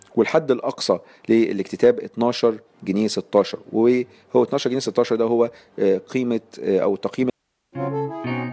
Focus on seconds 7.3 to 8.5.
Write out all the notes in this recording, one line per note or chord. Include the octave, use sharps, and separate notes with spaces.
C#3 F#3 C4 F4
A4
E4 G#4
B2 C4 C#4 D#4 F#4